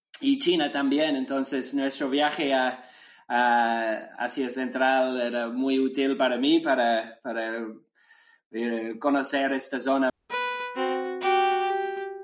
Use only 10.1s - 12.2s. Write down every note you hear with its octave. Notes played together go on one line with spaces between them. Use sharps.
B4
C4 F#4
F#4 G4
G4